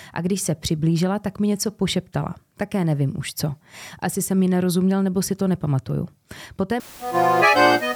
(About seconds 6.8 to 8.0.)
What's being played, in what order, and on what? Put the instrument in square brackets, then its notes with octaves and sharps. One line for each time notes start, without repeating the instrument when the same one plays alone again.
[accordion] B3
B2 F3 B3 F4
G#4 D5 E5 G#5
A#2 G#3 D4 C5 F#5 G6
B3 D#5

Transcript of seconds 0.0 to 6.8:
A když se přiblížila, tak mi něco pošeptala. Také nevím už co. Asi jsem mi nerozuměl, nebo si to nepamatuju. Poté